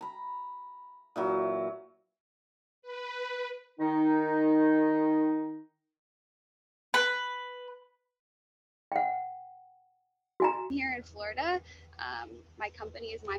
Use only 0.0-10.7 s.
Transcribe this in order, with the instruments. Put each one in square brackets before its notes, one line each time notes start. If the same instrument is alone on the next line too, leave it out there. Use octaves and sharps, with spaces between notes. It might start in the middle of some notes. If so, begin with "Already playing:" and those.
[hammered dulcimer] A#5 B5
A#2 E3 F#3
[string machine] B4
[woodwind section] D#3 D#4
[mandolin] B4
[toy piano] F#5 G5
F#4 G#5 A#5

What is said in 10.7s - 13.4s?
here in Florida. Um, my company is My